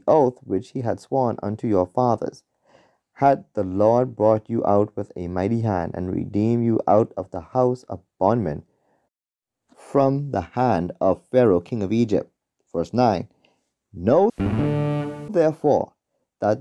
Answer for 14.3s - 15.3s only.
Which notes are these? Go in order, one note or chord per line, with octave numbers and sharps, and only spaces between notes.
G2
G#2
A2
D3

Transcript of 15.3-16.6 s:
therefore that